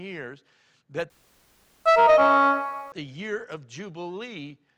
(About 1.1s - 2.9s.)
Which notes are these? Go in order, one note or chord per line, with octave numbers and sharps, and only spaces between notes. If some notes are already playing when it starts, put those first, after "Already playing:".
E5
A#4
D#5
C#4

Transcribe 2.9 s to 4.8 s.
the year of Jubilee